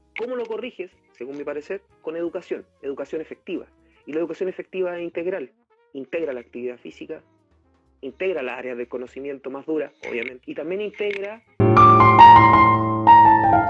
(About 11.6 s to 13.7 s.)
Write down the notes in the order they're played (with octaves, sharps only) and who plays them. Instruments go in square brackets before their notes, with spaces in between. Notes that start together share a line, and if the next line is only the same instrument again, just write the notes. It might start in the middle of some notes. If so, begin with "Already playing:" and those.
Already playing: [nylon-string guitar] A2 G3 D4 F4
[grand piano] D6
C6
A#5
C6
C6
A#5
A5
G5
F5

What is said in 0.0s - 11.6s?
¿Cómo lo corriges? Según mi parecer, con educación, educación efectiva. Y la educación efectiva es integral. Integra la actividad física, integra las áreas de conocimiento más duras, obviamente, y también integra